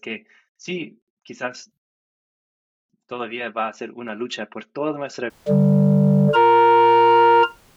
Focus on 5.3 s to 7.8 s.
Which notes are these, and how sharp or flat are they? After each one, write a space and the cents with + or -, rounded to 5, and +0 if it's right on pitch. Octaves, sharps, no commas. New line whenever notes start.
D3 +0 G3 +0
F4 +0 A#4 +0 A#5 +0